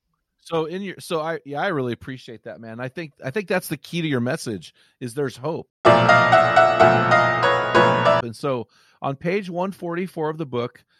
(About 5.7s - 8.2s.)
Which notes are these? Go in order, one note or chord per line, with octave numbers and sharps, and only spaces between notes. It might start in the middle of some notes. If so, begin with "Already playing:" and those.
B1 A#2 F3 A3 D5 E5
D#5 F5
E5 F#5
E5 F#5
B1 A#2 F3 A3 E5 F#5
D#5 F5
B4 C#5
B1 A#2 F3 A3 B4 C#5
D5 E5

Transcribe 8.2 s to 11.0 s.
And so on page 144 of the book,